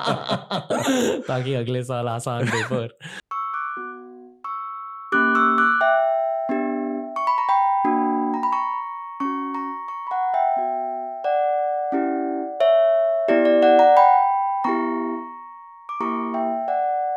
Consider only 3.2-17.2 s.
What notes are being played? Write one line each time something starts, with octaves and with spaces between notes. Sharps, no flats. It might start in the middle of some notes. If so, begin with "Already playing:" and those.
C#6 E6
D6 F#6
B3 F#4
C#6 E6
A#3 C#4 G4 D6 F#6
C#6 E6
D6 F#6
E5 G5
B3 D4 G4
C#6
B5
A#5
G5 B5
A#3 D4 F#4
A#5
B5
A#5 C#6
C#4 F#4 A#5 C#6
A#5 C#6
A#5 C#6
B5
F#5 A#5
E5 G5
B3 F#4
D5 F#5
C#4 E4 G4
C#5 E5
B3 E4 G4 D5
D5
D5 F#5
F#5 A#5
G5 B5
B3 E4 G4 A#5 C#6
D6
A#3 E4 G4 A#5 C#6
E5 G5
D5 F#5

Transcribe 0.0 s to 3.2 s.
ताकि अगले साल आसान पेपर